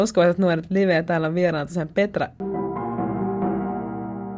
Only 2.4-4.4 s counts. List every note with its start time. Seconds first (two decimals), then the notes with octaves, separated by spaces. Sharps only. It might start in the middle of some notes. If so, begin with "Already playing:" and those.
Already playing: C2 G3
2.54 C2 B5
2.76 A#2 C6
2.98 C2
3.20 G3
3.42 C2
3.65 A#2